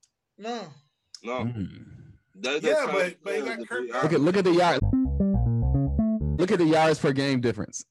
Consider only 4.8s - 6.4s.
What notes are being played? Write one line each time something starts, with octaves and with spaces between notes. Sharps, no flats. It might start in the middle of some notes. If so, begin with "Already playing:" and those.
G1
C4
C#2
G3
A#1
A#2
C2
C#3
C#2
A3
D2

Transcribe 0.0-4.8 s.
No. No, Mm. they the Yeah, but- but he got Kirk. Look at look at the yard.